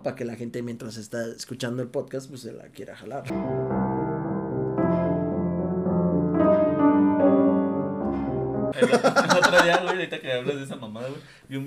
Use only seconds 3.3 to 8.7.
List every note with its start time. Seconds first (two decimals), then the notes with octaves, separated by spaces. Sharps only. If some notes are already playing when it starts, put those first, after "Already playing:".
Already playing: C2 E4
3.44 C3
3.70 C2
3.97 D#3
4.25 C2
4.51 C3
4.78 F2 E4
5.05 D3
5.32 F2
5.59 F#3
5.86 F2
6.12 D3
6.34 E4
6.39 G2 D#4
6.66 D3
6.79 D4
6.93 G2
7.20 G3 C#4
7.46 G2
7.73 D3
8.00 C#2
8.27 C3
8.54 G#3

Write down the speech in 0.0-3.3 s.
Para que la gente mientras está escuchando el podcast, pues se la quiera jalar.